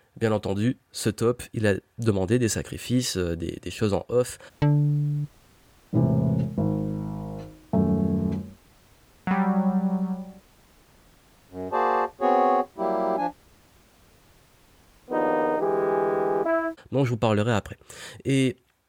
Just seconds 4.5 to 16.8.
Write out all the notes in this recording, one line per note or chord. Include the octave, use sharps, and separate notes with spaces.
D3
E1 A2 C3 E3
G#1
D#1 F#2 A3
F#3 G3
F#2
A#3 F#4 G#4 C5 D5 A5
B3 C4 F#4 G#4 C#5
F#3 G3 A#3 E4 G4
F3 D4 G#5
A#1 D#2 A#2 B3 D#4
D2 E3 G#3 G4
E4